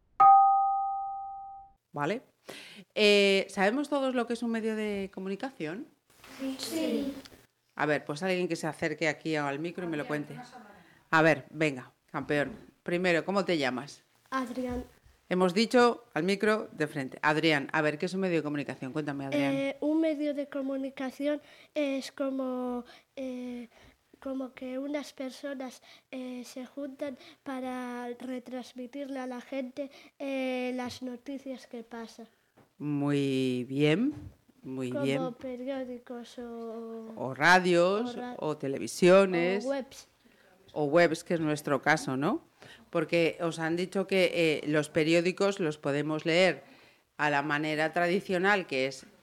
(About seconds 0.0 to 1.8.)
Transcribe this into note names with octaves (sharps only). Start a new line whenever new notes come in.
G5 D#6